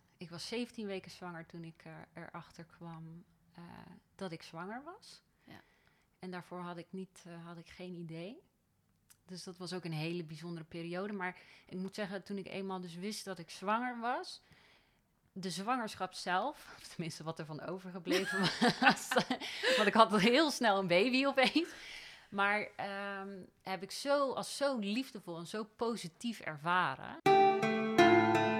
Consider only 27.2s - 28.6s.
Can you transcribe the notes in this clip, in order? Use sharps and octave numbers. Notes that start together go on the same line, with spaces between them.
A3 G4
A3
A2 F4
A3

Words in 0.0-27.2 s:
ik was 17 weken zwanger toen ik er, erachter kwam eh, dat ik zwanger was. Ja. En daarvoor had ik, niet, eh, had ik geen idee. Dus dat was ook een hele bijzondere periode. Maar ik moet zeggen, toen ik eenmaal dus wist dat ik zwanger was... De zwangerschap zelf, of tenminste wat er van overgebleven was... want ik had al heel snel een baby opeens... Maar ehm, heb ik zo als zo liefdevol en zo positief ervaren.